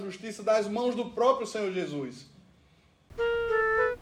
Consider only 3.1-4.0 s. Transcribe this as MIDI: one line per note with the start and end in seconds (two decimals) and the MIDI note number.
3.18 3.60 70
3.49 3.86 69
3.77 3.92 71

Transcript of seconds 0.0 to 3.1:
justiça das mãos do próprio Senhor Jesus.